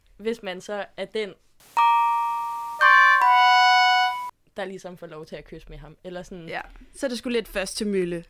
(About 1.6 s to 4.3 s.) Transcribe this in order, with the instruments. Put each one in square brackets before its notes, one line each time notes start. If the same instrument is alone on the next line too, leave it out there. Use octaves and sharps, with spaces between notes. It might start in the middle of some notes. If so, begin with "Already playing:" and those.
[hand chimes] A#5 D6
[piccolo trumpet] D5 [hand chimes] C6 C#6 G6
[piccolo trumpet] F#5 [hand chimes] B5